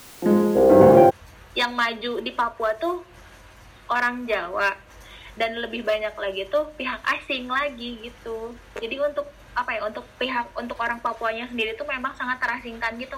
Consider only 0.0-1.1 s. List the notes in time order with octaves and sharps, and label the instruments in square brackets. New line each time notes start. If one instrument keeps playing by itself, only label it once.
[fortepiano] F3 G#3
[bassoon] C2
[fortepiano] G2 E3 F#3
D2
F4 C#5 G5